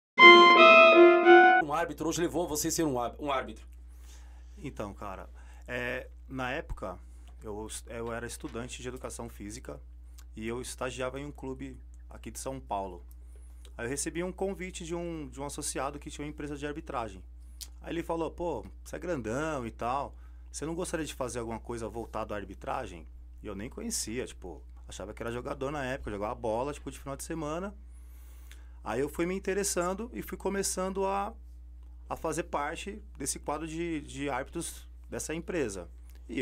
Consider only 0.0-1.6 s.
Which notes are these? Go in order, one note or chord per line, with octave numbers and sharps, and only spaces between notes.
F4 C6
E5 D#6
F4
F4 F#5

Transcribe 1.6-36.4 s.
um árbitro, hoje levou você a ser um, um árbitro? Então, cara, é, na época eu, eu era estudante de educação física e eu estagiava em um clube aqui de São Paulo. Aí eu recebi um convite de um, de um associado que tinha uma empresa de arbitragem. Aí ele falou, pô, você é grandão e tal. Você não gostaria de fazer alguma coisa voltada à arbitragem? E eu nem conhecia, tipo, achava que era jogador na época, jogava bola, tipo, de final de semana. Aí eu fui me interessando e fui começando a, a fazer parte desse quadro de, de árbitros dessa empresa. E